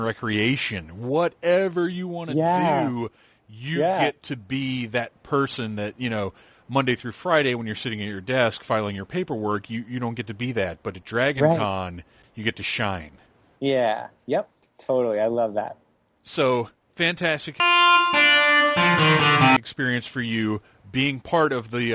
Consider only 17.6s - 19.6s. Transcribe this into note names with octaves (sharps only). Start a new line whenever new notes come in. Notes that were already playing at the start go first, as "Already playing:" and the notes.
Already playing: F4
D4
F3
D#3
D3
C3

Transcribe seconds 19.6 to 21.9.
experience for you being part of the.